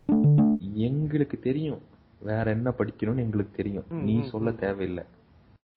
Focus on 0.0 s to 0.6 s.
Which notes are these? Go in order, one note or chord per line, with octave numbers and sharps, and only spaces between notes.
A3 D4
D3
A3 D4